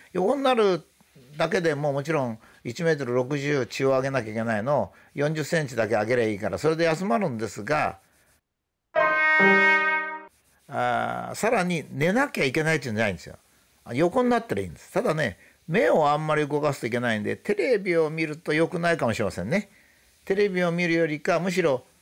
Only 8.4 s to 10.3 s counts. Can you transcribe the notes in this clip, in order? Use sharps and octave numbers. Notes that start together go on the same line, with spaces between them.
D#4 D#5 C6
G3